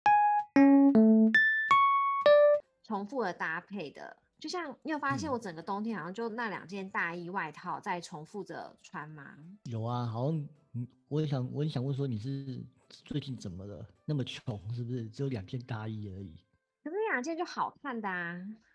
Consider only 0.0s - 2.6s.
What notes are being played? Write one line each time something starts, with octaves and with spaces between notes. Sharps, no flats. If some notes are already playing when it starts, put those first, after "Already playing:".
G#5
C#4
A3
A6
C#6
D5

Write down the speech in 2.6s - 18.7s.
重复的搭配的。就像你有发现，嗯我整个冬天好像就那两件大衣外套在重复着穿吗？有啊，好像嗯，我也想，我也想问说，你是最近怎么了？那么穷是不是？只有两件大衣而已。可是那两件就好看的啊，